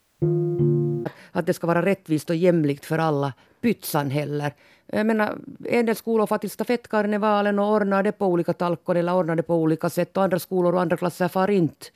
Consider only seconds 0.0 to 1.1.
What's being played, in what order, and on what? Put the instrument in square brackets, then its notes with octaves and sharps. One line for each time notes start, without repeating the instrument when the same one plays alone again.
[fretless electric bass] D#3 [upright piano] F3
[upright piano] A#2 [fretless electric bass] D3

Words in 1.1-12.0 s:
att, att det ska vara rättvist och jämlikt för alla pytsan heller. Jag menar, en del skolor far till stafettkarnevalen och ordnar det på olika talkor eller ordnar det på olika sätt och andra skolor och andra klasser far inte.